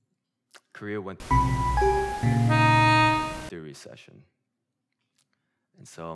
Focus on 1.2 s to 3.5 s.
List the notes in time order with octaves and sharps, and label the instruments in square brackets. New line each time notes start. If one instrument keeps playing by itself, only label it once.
[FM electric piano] A#1 C3 B5
G4 G#5
A#2 C#3
[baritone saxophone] D#4